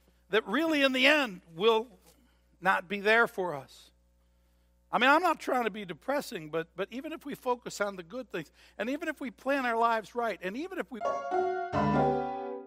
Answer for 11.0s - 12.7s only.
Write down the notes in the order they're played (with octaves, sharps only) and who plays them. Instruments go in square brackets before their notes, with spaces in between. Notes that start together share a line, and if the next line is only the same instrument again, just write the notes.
[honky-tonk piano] C#5 F5
F#4 F5
C#2 D3 D5 F5 B5
B3 C#4 G4 B4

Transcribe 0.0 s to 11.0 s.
that really in the end will not be there for us. I mean, I'm not trying to be depressing, but, but even if we focus on the good things, and even if we plan our lives right, and even if we